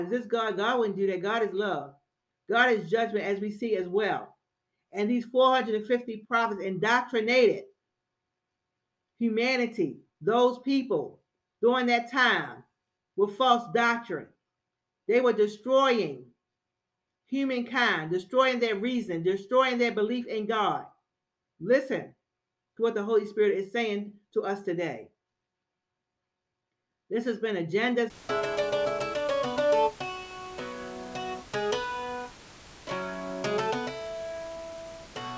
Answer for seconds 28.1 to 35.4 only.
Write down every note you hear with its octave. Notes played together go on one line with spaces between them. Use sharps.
A2 G#3 D4 E4 E5
E4 E5
D4 D5
D4 D5
E4 E5
E4 E5
D4 D5
C#4 C#5
B3 B4
D4 D5
A3 A4
F#4
F#3 B3 E4
F#4
G#3 G#4
B3 B4
F#3 C#4 E4
G#3 G#4
A3 A4
B3 B4
E4
B2 F#3 A3 F#4